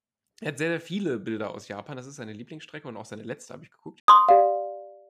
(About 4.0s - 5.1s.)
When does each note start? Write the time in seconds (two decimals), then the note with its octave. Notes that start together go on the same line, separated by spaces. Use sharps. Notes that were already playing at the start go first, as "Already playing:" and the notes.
4.08 C6 D#6
4.29 G4 D5 F5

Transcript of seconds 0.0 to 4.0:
Er hat sehr, sehr viele Bilder aus Japan. Das ist seine Lieblingsstrecke und auch seine letzte habe ich geguckt.